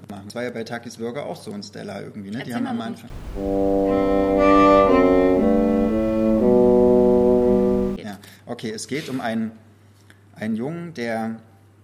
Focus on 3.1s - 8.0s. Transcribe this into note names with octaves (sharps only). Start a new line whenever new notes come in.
G2
C4
D4
F#2 C4
G2 A3
A2
B2 G3
G3